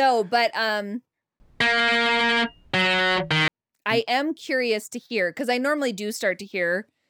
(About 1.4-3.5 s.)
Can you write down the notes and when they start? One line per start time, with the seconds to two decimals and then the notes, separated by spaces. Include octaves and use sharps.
1.61 A#3
2.74 F#3
3.31 D#3